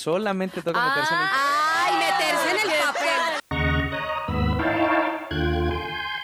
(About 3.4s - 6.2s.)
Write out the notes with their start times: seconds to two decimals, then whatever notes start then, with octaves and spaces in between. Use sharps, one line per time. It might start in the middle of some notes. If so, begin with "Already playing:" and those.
3.51 D#2 C#3 D#5 F#5 A#5 C#6
3.92 C#5 D#5 A#5 D#6 F#6
4.28 D#2 G#2 B3 B5 E6
4.59 D#4 E4 C#5 F5 G5 A5
5.31 D#2 D3 F4 G5 F#6 G#6
5.71 G#5 C6 G6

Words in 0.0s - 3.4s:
Solamente toca meterse en el papel. Ay, meterse en el papel.